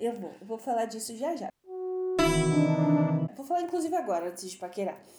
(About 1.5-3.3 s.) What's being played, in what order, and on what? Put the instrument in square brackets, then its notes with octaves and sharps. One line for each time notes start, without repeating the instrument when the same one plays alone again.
[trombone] F#4
[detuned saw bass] D1 [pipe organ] C3 D#3 E3 [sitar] E4
[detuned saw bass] D4 [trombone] D#4